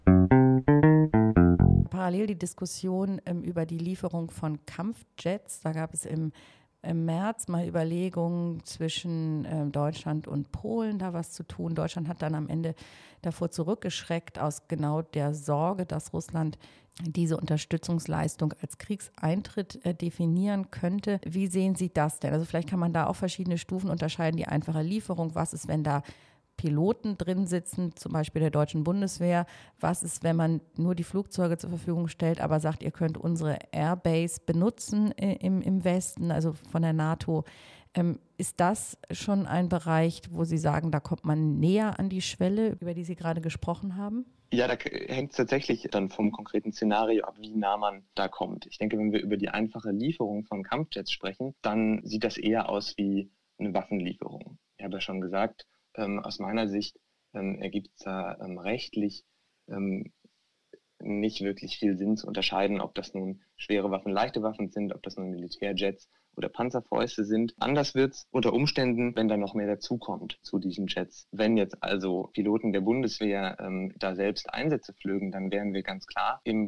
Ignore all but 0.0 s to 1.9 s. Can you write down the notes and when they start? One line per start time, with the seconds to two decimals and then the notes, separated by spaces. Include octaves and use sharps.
0.07 F#2
0.31 C3
0.68 D3
0.83 D#3
1.14 A2
1.37 F2
1.60 F1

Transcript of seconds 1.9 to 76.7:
parallel die Diskussion ähm, über die Lieferung von Kampfjets. Da gab es im im März mal Überlegungen zwischen äh, Deutschland und Polen da was zu tun. Deutschland hat dann am Ende davor zurückgeschreckt aus genau der Sorge, dass Russland diese Unterstützungsleistung als Kriegseintritt äh, definieren könnte. Wie sehen Sie das denn? Also vielleicht kann man da auch verschiedene Stufen unterscheiden. Die einfache Lieferung, was ist, wenn da Piloten drin sitzen, zum Beispiel der deutschen Bundeswehr. Was ist, wenn man nur die Flugzeuge zur Verfügung stellt, aber sagt, ihr könnt unsere Airbase benutzen im, im Westen, also von der NATO? Ähm, ist das schon ein Bereich, wo Sie sagen, da kommt man näher an die Schwelle, über die Sie gerade gesprochen haben? Ja, da hängt es tatsächlich dann vom konkreten Szenario ab, wie nah man da kommt. Ich denke, wenn wir über die einfache Lieferung von Kampfjets sprechen, dann sieht das eher aus wie eine Waffenlieferung. Ich habe ja schon gesagt, ähm, aus meiner Sicht ähm, ergibt es da ähm, rechtlich ähm, nicht wirklich viel Sinn zu unterscheiden, ob das nun schwere Waffen, leichte Waffen sind, ob das nun Militärjets oder Panzerfäuste sind. Anders wird's unter Umständen, wenn da noch mehr dazukommt zu diesen Jets. Wenn jetzt also Piloten der Bundeswehr ähm, da selbst Einsätze flögen, dann wären wir ganz klar im